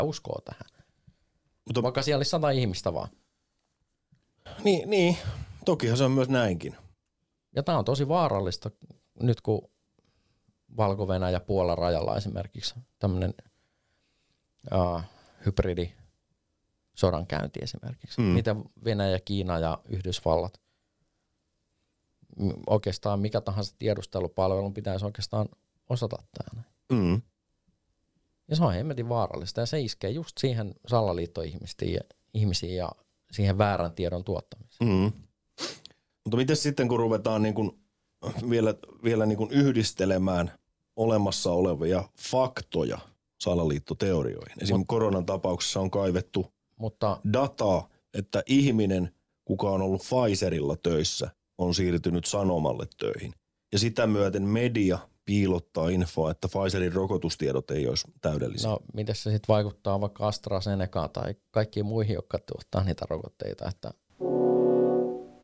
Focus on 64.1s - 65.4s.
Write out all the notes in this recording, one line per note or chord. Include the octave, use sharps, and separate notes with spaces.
C#3 F3 B3 D4 F#4